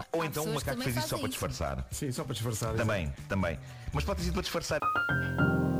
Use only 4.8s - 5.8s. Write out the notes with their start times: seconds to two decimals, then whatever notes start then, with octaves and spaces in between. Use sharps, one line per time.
4.82 D#6
4.96 F6
5.09 F1 G6
5.38 F2 C3 D#3 G3 F6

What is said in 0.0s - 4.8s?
Ou Há então o macaco fez isso só para disfarçar. Sim, só para disfarçar. Também, também. Mas pode ter sido para disfarçar.